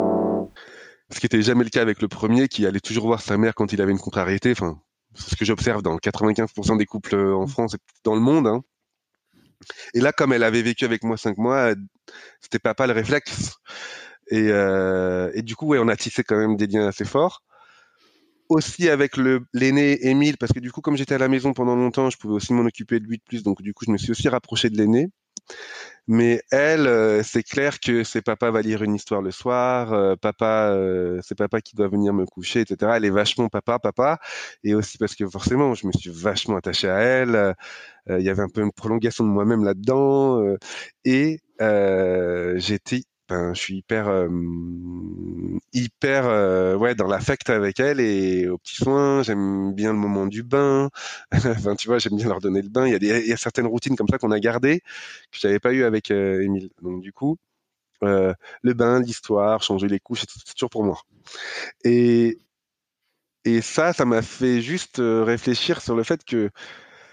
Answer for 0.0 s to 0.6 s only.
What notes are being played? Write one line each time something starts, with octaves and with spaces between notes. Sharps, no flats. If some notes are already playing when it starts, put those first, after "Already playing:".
Already playing: G2 F#3 A3 E4